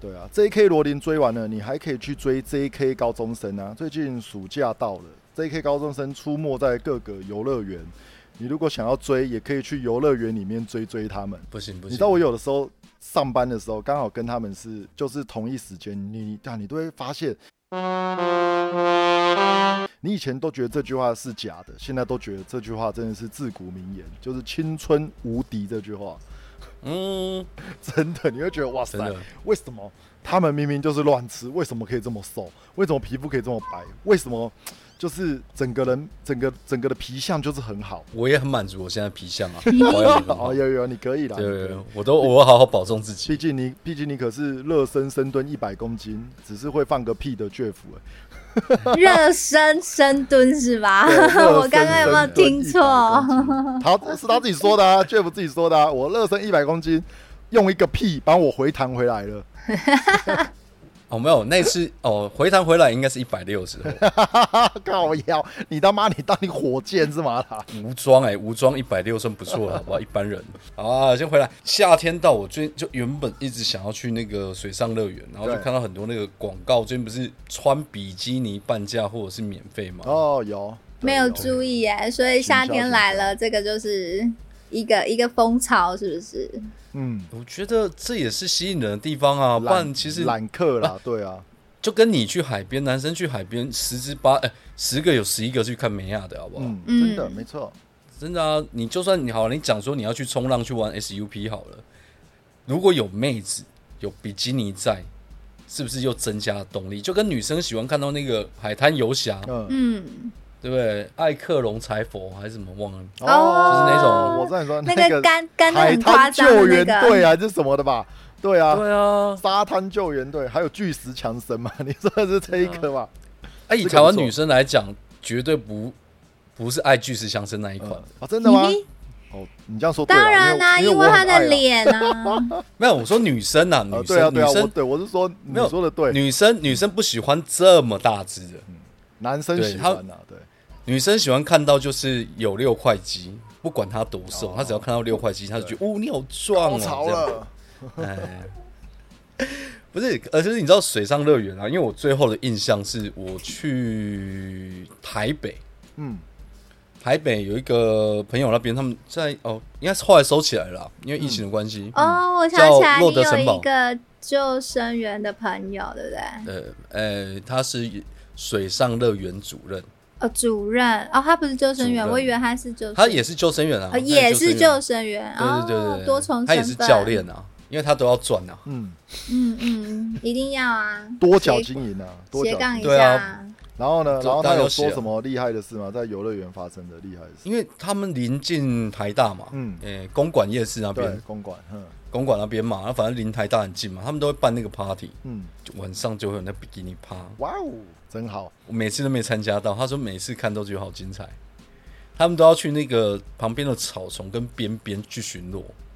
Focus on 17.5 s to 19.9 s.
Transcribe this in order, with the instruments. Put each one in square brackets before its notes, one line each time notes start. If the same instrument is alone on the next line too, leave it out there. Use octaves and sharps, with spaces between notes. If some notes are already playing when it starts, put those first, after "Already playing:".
[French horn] F#3
F3
F3
G3